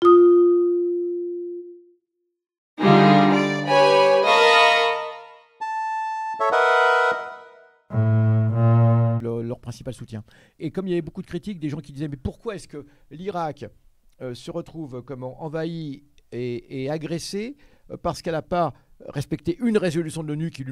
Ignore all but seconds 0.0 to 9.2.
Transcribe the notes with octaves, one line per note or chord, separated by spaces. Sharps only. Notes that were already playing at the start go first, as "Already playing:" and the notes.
F4 D#6
D3 G3 D#4 F4 G#4
D5
G4 B4 C#5 G#5 B5
A#4 D#5 F5 A5 B5 C#6
A5
A4 C#5 E5
A#4 B4 D#5 E5 F#5
A2
A#2